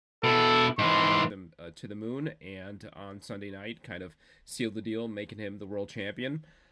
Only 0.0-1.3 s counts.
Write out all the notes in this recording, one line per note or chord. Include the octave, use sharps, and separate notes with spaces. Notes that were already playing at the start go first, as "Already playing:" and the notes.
B2 E4 A4
G#2 E3 C6